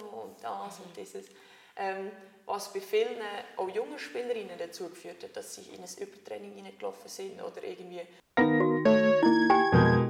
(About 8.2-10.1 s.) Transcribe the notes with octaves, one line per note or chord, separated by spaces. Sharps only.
D#3 B3 A#4 F5 A#6
F#4
A3 C#5
A#3 D#4 E4 G#6
G4 G5 G#5
F2 B2 G#3 A#4 G6